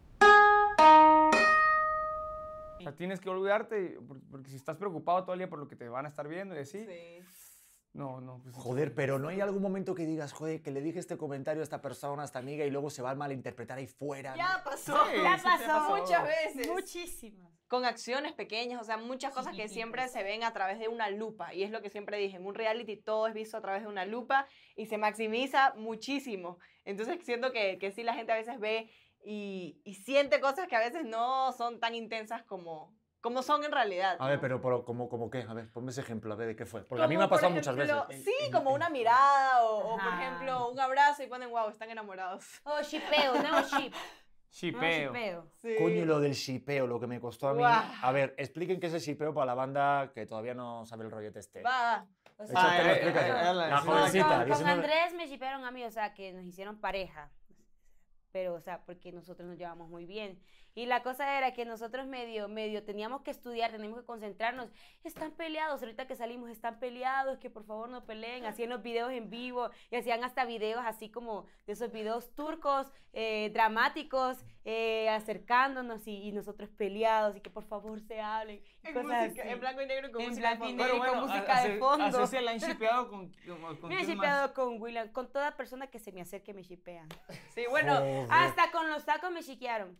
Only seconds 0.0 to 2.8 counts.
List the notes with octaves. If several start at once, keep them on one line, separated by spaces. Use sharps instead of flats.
G#4
D#4
D#5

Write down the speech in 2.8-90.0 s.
O sea, tienes que olvidarte, por- porque si estás preocupado todo el día por lo que te van a estar viendo y así, Sí. No, no. Pues, Joder, pero ¿no hay algún momento que digas, joder, que le dije este comentario a esta persona, a esta amiga y luego se va a malinterpretar ahí fuera? Ya pasó. Sí, Ya sí pasó. Muchas veces. Muchísimas. con acciones pequeñas, o sea, muchas cosas que siempre se ven a través de una lupa. Y es lo que siempre dije, en un reality todo es visto a través de una lupa y se maximiza muchísimo. Entonces siento que, que sí la gente a veces ve y, y siente cosas que a veces no son tan intensas como, como son en realidad. A ver, ¿no? pero, pero como, como qué, a ver, ponme ese ejemplo, a ver de qué fue. Porque a mí me ha pasado muchas ejemplo, veces. Sí, como una mirada o, o, por ejemplo, un abrazo y ponen, wow, están enamorados. Oh, shipeo, nuevo ship. Shipeo. shipeo. Sí. Coño, lo del shipeo, lo que me costó a mí. A ver, expliquen qué es el shipeo para la banda que todavía no sabe el rollete este. Va. O Ah, eh, eh, eh, La jovencita, con- con 19. Andrés me shipearon a mí, o sea, que nos hicieron pareja. Pero, o sea, porque nosotros nos llevamos muy bien. Y la cosa era que nosotros medio, medio teníamos que estudiar, teníamos que concentrarnos. Están peleados, ahorita que salimos, están peleados, que por favor no peleen. Hacían los videos en vivo y hacían hasta videos así como de esos videos turcos, eh, dramáticos, eh, acercándonos y, y nosotros peleados y que por favor se hablen. En, cosas música, así. en blanco y negro con En música de blanco y fondo. negro. Pero con bueno, música a- de fondo. Ceci la han shipeado con, con, con Me más? shipeado con William, con toda persona que se me acerque me shipean. Sí, bueno, Hasta con los tacos me chiquearon.